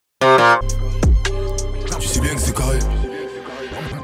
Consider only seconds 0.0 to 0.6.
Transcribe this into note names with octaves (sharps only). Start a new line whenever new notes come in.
C3
A#2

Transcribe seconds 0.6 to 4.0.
Tu sais bien que c'est carré.